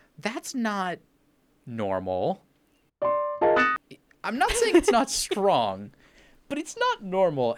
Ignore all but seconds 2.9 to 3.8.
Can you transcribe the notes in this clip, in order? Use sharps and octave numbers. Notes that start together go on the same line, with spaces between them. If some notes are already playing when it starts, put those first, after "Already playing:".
D5 C6
F4 G#4 A#4 D#5 F5 A5
D#6 F#6 A6 A#6 C#7 E7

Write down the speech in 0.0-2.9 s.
that's not normal.